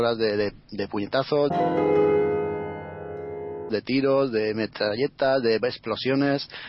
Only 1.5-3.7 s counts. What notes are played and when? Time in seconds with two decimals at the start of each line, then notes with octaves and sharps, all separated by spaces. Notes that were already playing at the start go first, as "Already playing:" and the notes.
Already playing: F2 D#3 G3 F5
1.59 B4
1.77 G#4
1.95 G#4